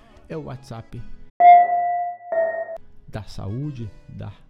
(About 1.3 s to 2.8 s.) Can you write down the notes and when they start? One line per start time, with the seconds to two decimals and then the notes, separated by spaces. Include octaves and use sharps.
1.40 F5
2.32 E5